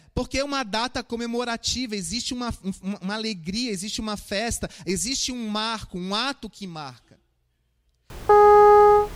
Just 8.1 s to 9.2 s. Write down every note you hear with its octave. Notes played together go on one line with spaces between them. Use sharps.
G#4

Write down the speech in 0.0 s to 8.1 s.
Porque é uma data comemorativa, existe uma, uma, uma alegria, existe uma festa, existe um marco, um ato que marca.